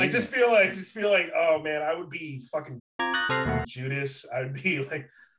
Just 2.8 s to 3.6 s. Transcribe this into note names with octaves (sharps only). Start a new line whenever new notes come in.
C4 F4 A#5 D6 G#6
C#6 D#6 F#6 G6 A6 A#6
C3 A4 C5 F6 A#6 C7
D#2 B2 A3 F#5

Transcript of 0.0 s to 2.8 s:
I just feel like I just feel like oh man, I would be fucking